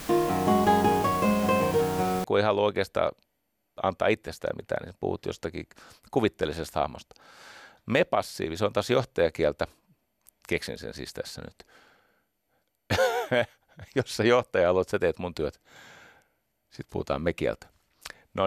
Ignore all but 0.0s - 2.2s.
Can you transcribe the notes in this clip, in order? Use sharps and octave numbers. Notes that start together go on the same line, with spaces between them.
D#3 F4
F#2
G#3 F#4
F#2 G#4
D#3 G#4
F#2 C#5
G#3 C5
F#2
C5
D#3
A#4
F#2
F#3